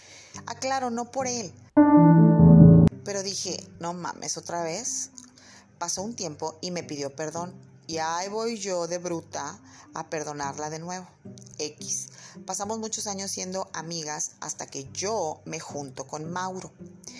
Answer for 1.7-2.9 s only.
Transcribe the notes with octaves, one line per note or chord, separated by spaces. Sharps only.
D4
E3
A3
E2
A1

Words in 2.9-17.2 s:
pero dije, no mames, otra vez. Pasó un tiempo y me pidió perdón. Y ahí voy yo de bruta a perdonarla de nuevo. X. Pasamos muchos años siendo amigas hasta que yo me junto con Mauro.